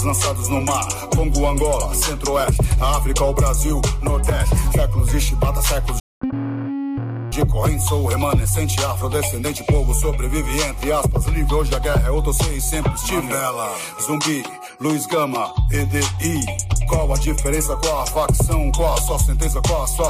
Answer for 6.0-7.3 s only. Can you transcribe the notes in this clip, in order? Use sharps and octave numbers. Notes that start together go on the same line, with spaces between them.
C4
A#2 C#4
A#2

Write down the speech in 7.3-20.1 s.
de corrente. Sou remanescente afrodescendente. Povo sobrevive entre aspas. Livre hoje a guerra, eu tô sei sempre estive. Zumbi, Luiz Gama, EDI. Qual a diferença? Qual a facção? Qual a sua sentença? Qual a sua